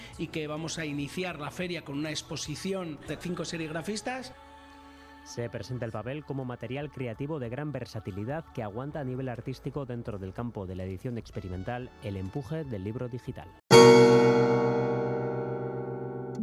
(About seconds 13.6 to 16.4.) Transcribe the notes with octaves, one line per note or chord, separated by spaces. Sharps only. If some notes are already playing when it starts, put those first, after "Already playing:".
C2 B2 A#4 A#5 C#6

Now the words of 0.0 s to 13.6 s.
y que vamos a iniciar la feria con una exposición de cinco serigrafistas. Se presenta el papel como material creativo de gran versatilidad que aguanta a nivel artístico dentro del campo de la edición experimental el empuje del libro digital.